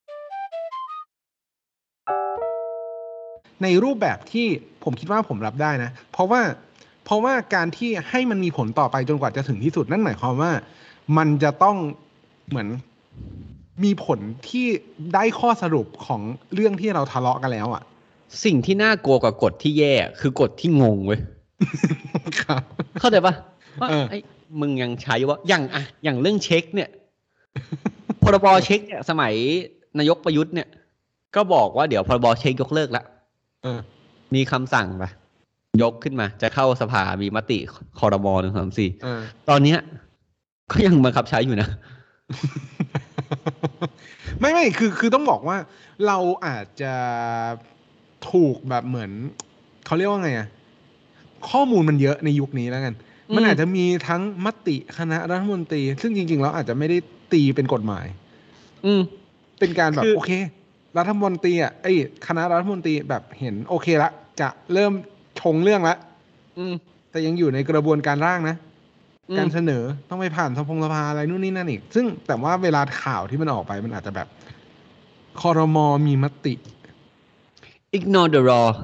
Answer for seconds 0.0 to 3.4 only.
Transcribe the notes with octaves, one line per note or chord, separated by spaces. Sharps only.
D5
G5
E5
C6
D#6
G4 D5 F#5 G#5 E6
A#4 E5